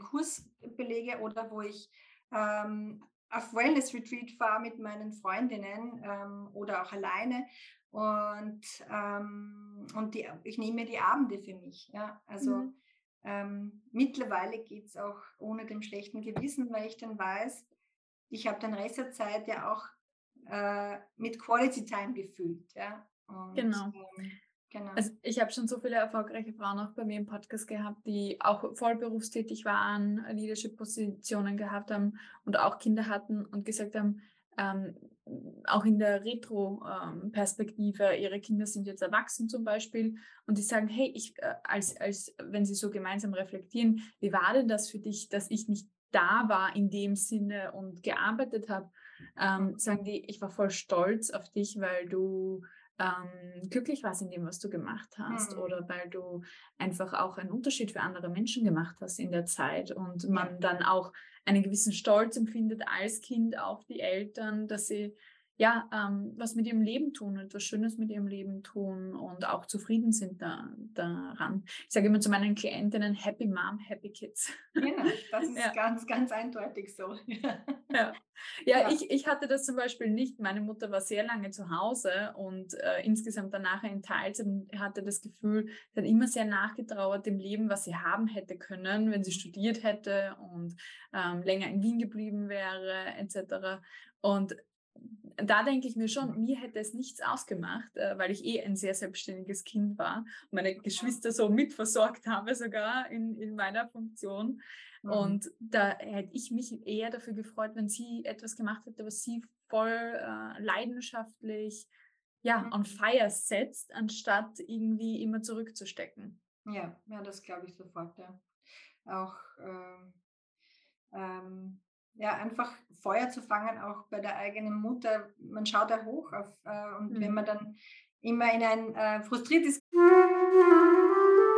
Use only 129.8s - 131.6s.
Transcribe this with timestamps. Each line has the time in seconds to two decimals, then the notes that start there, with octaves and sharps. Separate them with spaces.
129.94 F4
130.08 F#4
130.51 F#4
130.61 F4
130.71 E4
130.80 F4
130.94 F#4
131.09 G4
131.37 A4